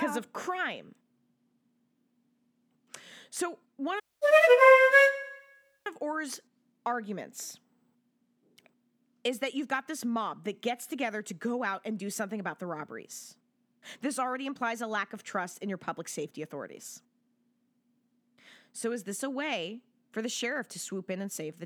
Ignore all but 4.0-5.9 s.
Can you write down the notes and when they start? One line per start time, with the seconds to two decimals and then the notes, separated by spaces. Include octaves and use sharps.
4.22 D5
4.31 D#5
4.39 E5
4.48 B4
4.57 C5
4.90 C#5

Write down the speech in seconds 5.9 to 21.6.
of Orr's arguments is that you've got this mob that gets together to go out and do something about the robberies. This already implies a lack of trust in your public safety authorities. So, is this a way for the sheriff to swoop in and save the